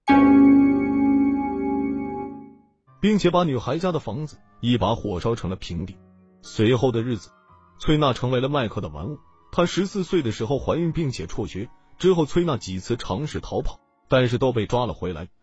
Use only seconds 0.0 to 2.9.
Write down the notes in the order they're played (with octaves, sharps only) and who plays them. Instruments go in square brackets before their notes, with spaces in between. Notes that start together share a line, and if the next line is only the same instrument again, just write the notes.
[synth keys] G1 D2 C#4 G4 G#5 C#7